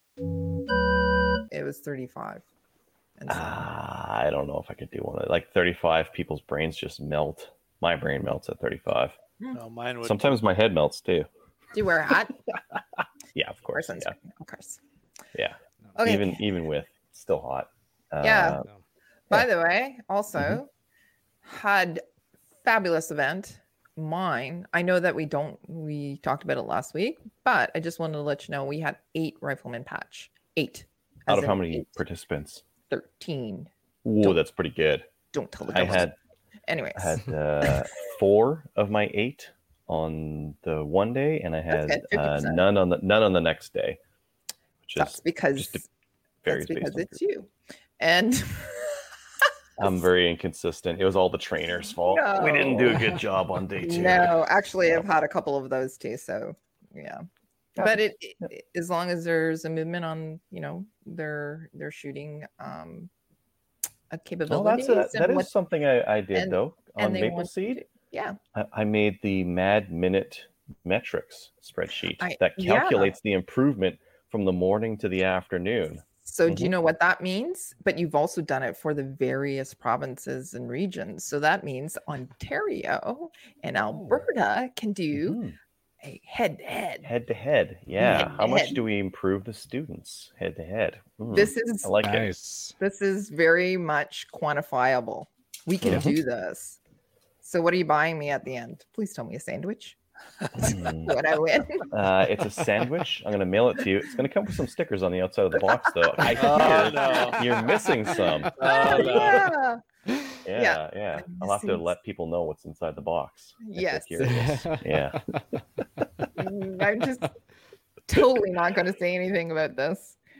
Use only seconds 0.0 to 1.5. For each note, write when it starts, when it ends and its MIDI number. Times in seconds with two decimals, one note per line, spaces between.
0.19 0.58 42
0.19 0.58 52
0.69 1.34 38
0.69 1.34 54
0.69 1.34 71
0.69 1.34 83
0.69 1.34 91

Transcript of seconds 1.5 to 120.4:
It was 35. And sunny. Ah, I don't know if I could do one. Like 35, people's brains just melt. My brain melts at 35. No, mine would. Sometimes my head melts too. Do you wear a hat? Yeah, of or course. Yeah, sunscreen? Of course. yeah. Okay. Even even with still hot. Uh, Yeah. No. By the way, also Mm-hmm. had fabulous event. Mine. I know that we don't. We talked about it last week, but I just wanted to let you know we had eight rifleman patch. Eight. Out of how many eight. participants? Thirteen. Ooh, that's pretty good. Don't tell the I had Anyways, I had uh, four of my eight on the one day, and I had uh, none on the none on the next day, which that's is because just that's because it's you. And I'm very inconsistent. It was all the trainer's fault. We didn't do a good job on day two. no, actually, I've had a couple of those too. So yeah, but it, it as long as there's a movement on, you know, their their shooting um Well, capabilities. that's a, and that what- is something I, I did and- though on Maple want to Seed. Yeah, I, I made the Mad Minute metrics spreadsheet I- that yeah. calculates the improvement from the morning to the afternoon. So do you Mhm. know what that means? But you've also done it for the various provinces and regions. So that means Ontario and Alberta can do Mhm. a head to head. Head to head, yeah. Head How much do we improve the students head to head? Hmm, This is I like it. Nice. this is very much quantifiable. We can Mhm. do this. So what are you buying me at the end? Please tell me a sandwich. Hmm. What I win. Uh, it's a sandwich. I'm going to mail it to you. It's going to come with some stickers on the outside of the box, though. I Oh, no. you're missing some. Oh, no. yeah. Yeah, Yeah. yeah. I'm I'll have to let people know what's inside the box. Yes. Yeah. Mm, I'm just totally not going to say anything about this.